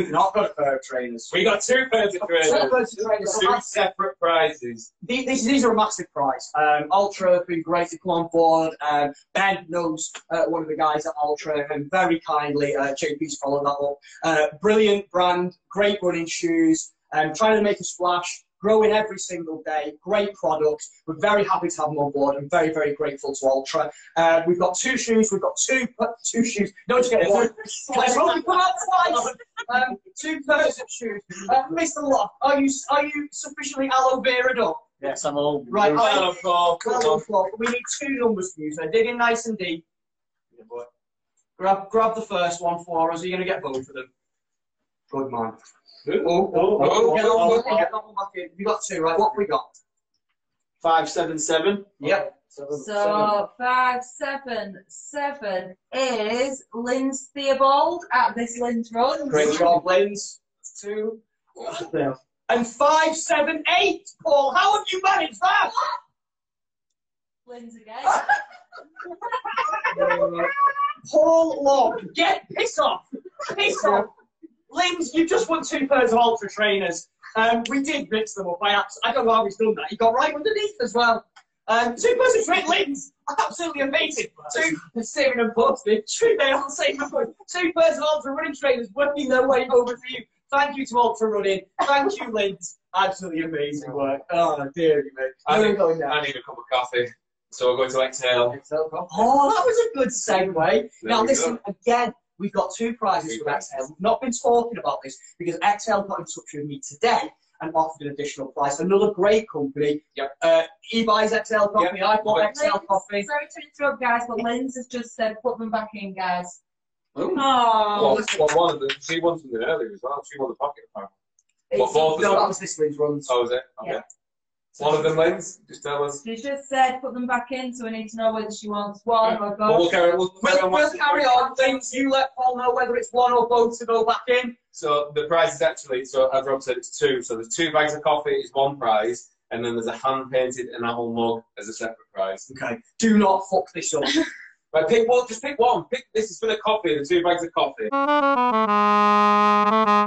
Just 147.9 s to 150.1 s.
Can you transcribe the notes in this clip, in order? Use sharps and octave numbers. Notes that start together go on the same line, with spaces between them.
C#4
D4
C#4
B3
A3
G#3
G#3
A3
G#3